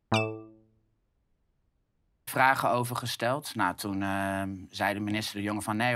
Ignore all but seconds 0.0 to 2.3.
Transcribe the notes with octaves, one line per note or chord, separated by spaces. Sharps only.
A2 D6 E7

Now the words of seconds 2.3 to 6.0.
vragen over gesteld. Nou, toen uh, zei de minister De Jonge van nee